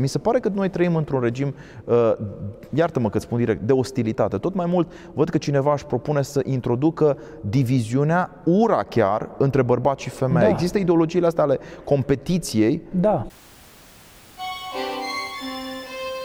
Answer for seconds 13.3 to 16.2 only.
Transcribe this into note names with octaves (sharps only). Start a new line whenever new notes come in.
F#5 C#6
C4 D4 G4 B4 C5
C#6 C7
C4 A6
C5